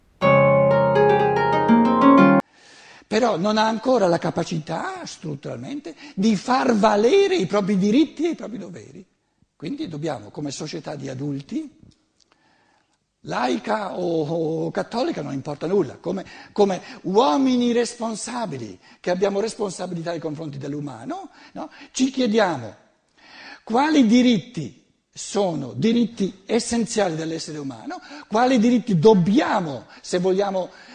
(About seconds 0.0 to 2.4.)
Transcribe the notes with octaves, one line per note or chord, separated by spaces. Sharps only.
F2 C#3 G#3 C#5
A#4
G#4
G4
G#4
A#4
D#4
A#3
C4
C#4
D#3 G3 F4